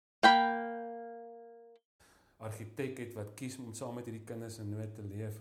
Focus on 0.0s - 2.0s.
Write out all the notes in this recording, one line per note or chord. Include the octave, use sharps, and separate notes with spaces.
A#3 G5 B5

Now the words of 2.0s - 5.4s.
argitek het wat kies om saam met hierdie kinders in nood te leef.